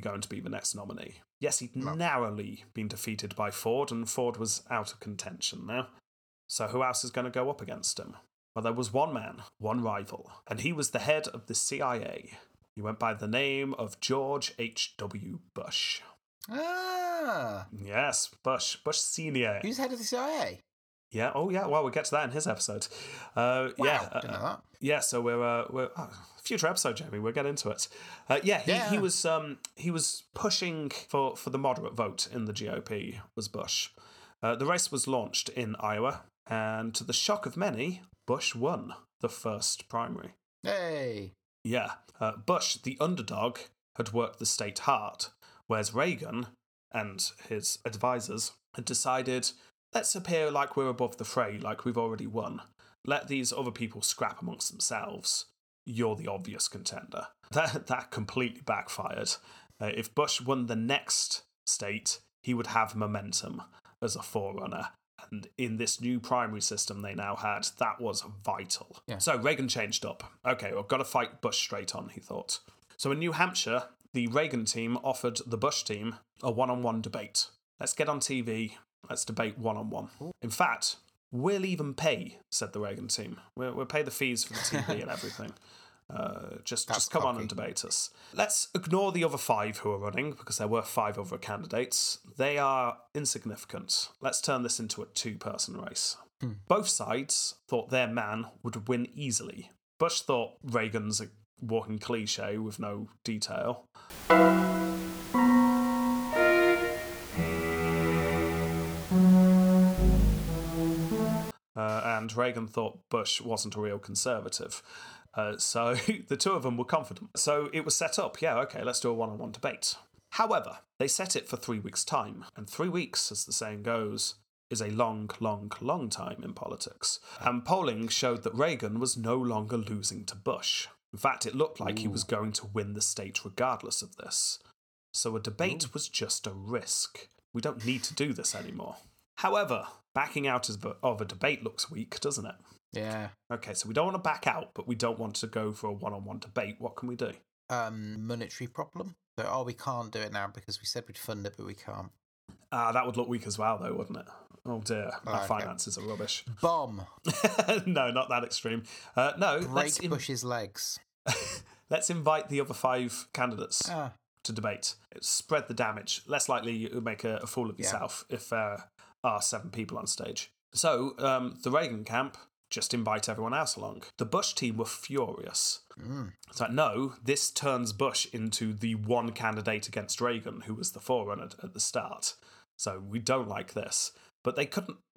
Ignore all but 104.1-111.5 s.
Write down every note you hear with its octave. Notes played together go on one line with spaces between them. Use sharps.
F#3 E4 B4 E5 F5
B3 C5 A#5 B5 C#6
F4 A#4 D#5
E2 E3
F#3
G#1
E3
A3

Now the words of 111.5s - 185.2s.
uh, and Reagan thought Bush wasn't a real conservative. Uh, so the two of them were confident. So it was set up. Yeah, okay, let's do a one on one debate. However, they set it for three weeks' time, and three weeks, as the saying goes, is a long, long, long time in politics. And polling showed that Reagan was no longer losing to Bush. In fact, it looked like he was going to win the state regardless of this. So a debate was just a risk. We don't need to do this anymore. However, backing out of a debate looks weak, doesn't it? Yeah. Okay, so we don't want to back out, but we don't want to go for a one on one debate. What can we do? Um, monetary problem. So, oh, we can't do it now because we said we'd fund it, but we can't. Ah, that would look weak as well, though, wouldn't it? Oh dear, our okay. finances are rubbish. Bomb. no, not that extreme. Uh, no, Break let's, in- Bush's legs. let's invite the other five candidates Ah. to debate. Spread the damage. Less likely you make a, a fool of Yeah. yourself if there are seven people on stage. So um, the Reagan camp just invite everyone else along. The Bush team were furious. Mm. It's like, no, this turns Bush into the one candidate against Reagan, who was the forerunner at the start. So we don't like this. But they couldn't